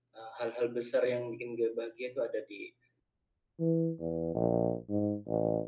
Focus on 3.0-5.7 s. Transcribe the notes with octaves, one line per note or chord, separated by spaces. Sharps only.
E3
E2
A#1
G#2
A1